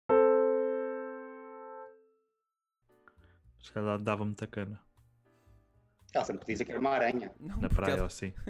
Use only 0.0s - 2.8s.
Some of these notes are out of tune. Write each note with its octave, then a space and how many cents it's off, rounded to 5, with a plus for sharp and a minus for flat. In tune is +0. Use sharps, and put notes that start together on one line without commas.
C4 +0 A4 +0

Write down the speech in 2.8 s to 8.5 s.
Se calhar dava muita cana. Ela sempre dizer que era uma aranha. Não, Na praia ela- ou assim.